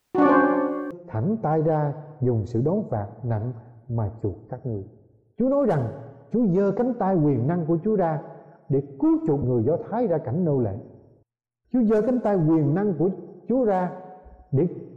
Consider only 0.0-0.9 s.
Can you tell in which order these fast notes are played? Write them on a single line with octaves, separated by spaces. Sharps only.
F#4 D4 D5 C#4 C5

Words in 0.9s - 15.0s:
thẳng tay ra dùng sự đón phạt nặng mà chuộc các ngươi. Chúa nói rằng Chúa giơ cánh tay quyền năng của Chúa ra để cứu chuộc người Do Thái ra cảnh nô lệ. Chúa giơ cánh tay quyền năng của Chúa ra để